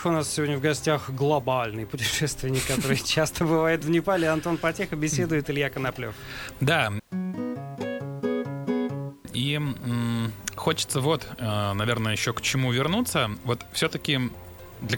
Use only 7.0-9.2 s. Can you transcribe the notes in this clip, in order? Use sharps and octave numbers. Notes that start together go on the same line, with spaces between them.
F#3
B3 D#4
C#3
B3 G#4 C#5
C#3
B3 G#4 C#5
C#3
B3 G#4 C#5
C#3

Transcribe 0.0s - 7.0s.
У нас сегодня в гостях глобальный путешественник, который часто бывает в Непале. Антон Потеха беседует Илья Коноплев. Да,